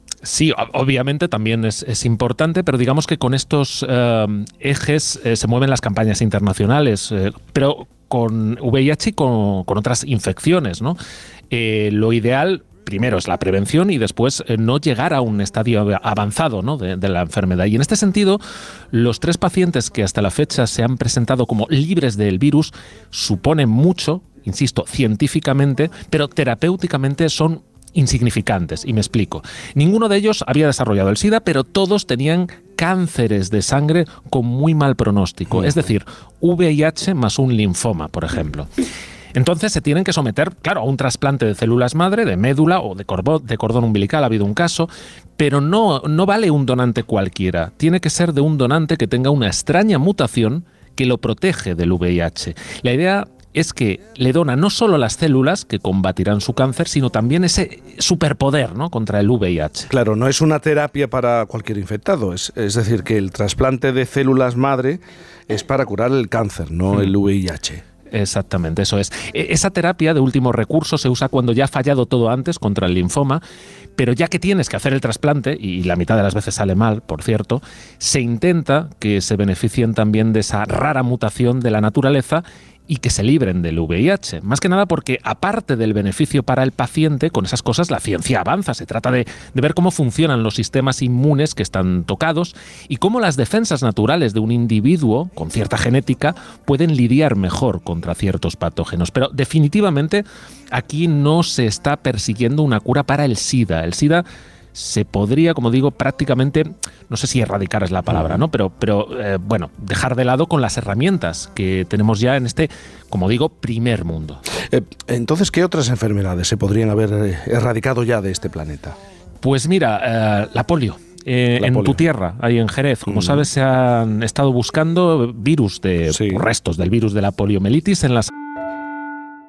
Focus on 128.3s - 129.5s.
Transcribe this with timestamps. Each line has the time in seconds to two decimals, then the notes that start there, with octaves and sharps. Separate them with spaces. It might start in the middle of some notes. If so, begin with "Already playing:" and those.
Already playing: D4
128.56 E5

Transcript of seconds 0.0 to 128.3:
Sí, obviamente también es, es importante, pero digamos que con estos eh, ejes eh, se mueven las campañas internacionales. eh, pero con VIH y con, con otras infecciones, ¿no? Lo ideal primero es la prevención y después eh, no llegar a un estadio av- avanzado de, de la enfermedad. Y en este sentido, los tres pacientes que hasta la fecha se han presentado como libres del virus suponen mucho, insisto, científicamente, pero terapéuticamente son insignificantes. Y me explico. Ninguno de ellos había desarrollado el SIDA, pero todos tenían cánceres de sangre con muy mal pronóstico. Es decir, VIH más un linfoma, por ejemplo. Entonces se tienen que someter, claro, a un trasplante de células madre, de médula o de, cordón umbilical, ha habido un caso, pero no, no vale un donante cualquiera. Tiene que ser de un donante que tenga una extraña mutación que lo protege del VIH. La idea es que le dona no solo las células que combatirán su cáncer, sino también ese superpoder ¿no? contra el VIH. Claro, no es una terapia para cualquier infectado, es, es decir, que el trasplante de células madre es para curar el cáncer, no el VIH. Exactamente, eso es. E- Esa terapia de último recurso se usa cuando ya ha fallado todo antes contra el linfoma, pero ya que tienes que hacer el trasplante, y la mitad de las veces sale mal, por cierto, se intenta que se beneficien también de esa rara mutación de la naturaleza y que se libren del VIH. Más que nada porque aparte del beneficio para el paciente, con esas cosas la ciencia avanza. Se trata de, de ver cómo funcionan los sistemas inmunes que están tocados y cómo las defensas naturales de un individuo con cierta genética pueden lidiar mejor contra ciertos patógenos. Pero definitivamente aquí no se está persiguiendo una cura para el SIDA. El SIDA se podría, como digo, prácticamente, no sé si erradicar es la palabra, ¿no? Pero, pero eh, bueno, dejar de lado con las herramientas que tenemos ya en este, como digo, primer mundo. Eh, entonces, ¿qué otras enfermedades se podrían haber eh, erradicado ya de este planeta? Pues mira, eh, la polio. Eh, en polio. tu tierra, ahí en Jerez, como Mm. sabes, se han estado buscando virus de restos del virus de la poliomielitis en las